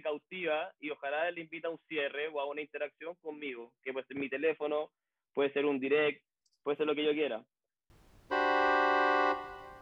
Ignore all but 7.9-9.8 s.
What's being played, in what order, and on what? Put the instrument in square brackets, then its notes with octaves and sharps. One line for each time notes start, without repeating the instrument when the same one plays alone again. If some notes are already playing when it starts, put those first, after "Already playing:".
[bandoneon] D4 F#4 G4 C5 B5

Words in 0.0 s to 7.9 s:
cautiva y ojalá le invita a un cierre o a una interacción conmigo, que puede ser mi teléfono, puede ser un direct, puede ser lo que yo quiera.